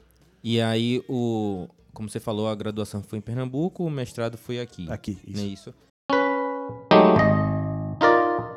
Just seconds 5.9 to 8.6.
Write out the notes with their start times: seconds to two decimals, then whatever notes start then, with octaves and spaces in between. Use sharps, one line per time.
6.10 C#4 B4
6.91 F#3 G#3 A3 D#4 G4
7.16 G#1 D#5
8.01 D#4 F4 A#4 D5